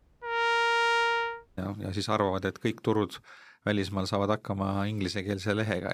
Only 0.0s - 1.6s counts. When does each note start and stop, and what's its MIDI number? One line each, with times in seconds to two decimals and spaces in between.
0.24 1.41 70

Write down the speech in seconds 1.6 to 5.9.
ja, ja siis arvavad, et kõik turud välismaal saavad hakkama inglisekeelse lehega